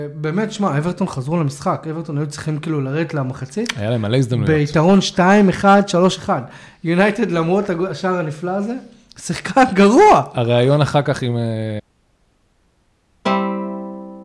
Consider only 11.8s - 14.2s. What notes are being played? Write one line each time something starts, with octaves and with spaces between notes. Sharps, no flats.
G3 C4 E4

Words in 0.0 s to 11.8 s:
באמת, שמע, אברטון חזרו למשחק, אברטון היו צריכים כאילו לרדת למחצית, היה להם מלא הזדמנויות. ביתרון 2, 1, 3, 1. יונייטד, למרות השער הנפלא הזה, שיחקה גרוע. הראיון אחר כך עם, אה,